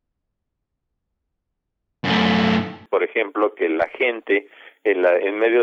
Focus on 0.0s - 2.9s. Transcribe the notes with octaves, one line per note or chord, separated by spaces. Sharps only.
F#2 A3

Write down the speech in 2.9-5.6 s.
por ejemplo, que la gente en, la, en medio